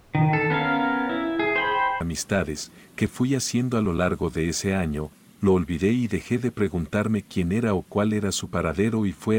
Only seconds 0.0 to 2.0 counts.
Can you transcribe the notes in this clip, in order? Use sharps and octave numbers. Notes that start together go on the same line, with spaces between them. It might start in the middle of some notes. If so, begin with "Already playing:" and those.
D#3
A4
B3 C#4 A#4 F5
E4
G#4
C5 G5 B5